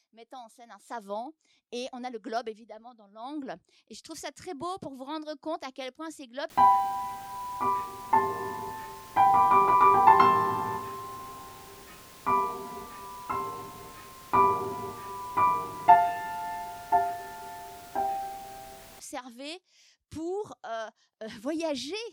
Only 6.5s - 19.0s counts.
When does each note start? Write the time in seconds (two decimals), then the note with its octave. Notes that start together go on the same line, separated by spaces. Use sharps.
6.57 G5 B5
7.61 B5 D6
8.13 A5 C6
9.16 G5 B5
9.34 B5 D6
9.51 B5 D6
9.68 B5 D6
9.81 B5 D6
9.94 G5 B5
10.07 A5 C6
10.20 C6 E6
12.27 B5 D6
13.30 C6 E6
14.33 B5 D6
15.37 B5 D6
15.88 F5 A5
16.92 F5 A5
17.95 E5 G5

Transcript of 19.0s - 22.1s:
servaient pour euh, euh, voyager